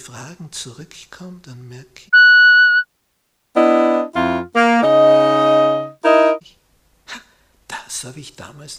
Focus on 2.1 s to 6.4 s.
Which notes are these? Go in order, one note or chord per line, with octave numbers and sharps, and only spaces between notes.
F#6
B3 D4 E4 D#5
F2 E4 F4
A#3
C#3 D#4 D#5
D#4 E4 A#4 D#5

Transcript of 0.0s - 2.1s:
Fragen zurückkomme, dann merke